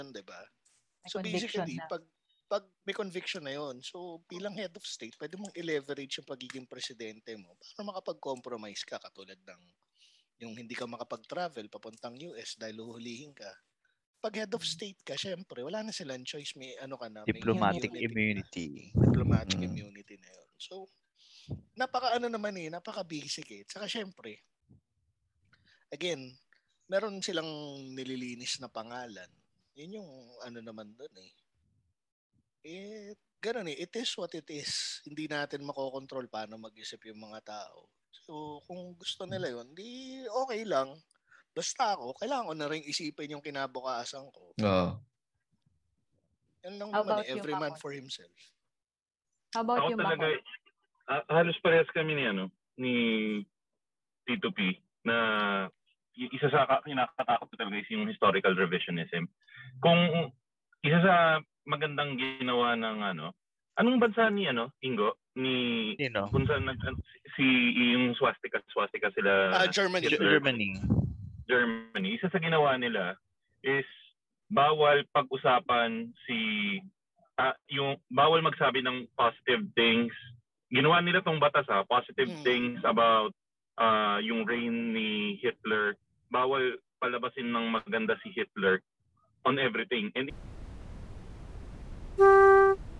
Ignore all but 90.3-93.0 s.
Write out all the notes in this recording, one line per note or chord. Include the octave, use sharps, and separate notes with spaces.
G4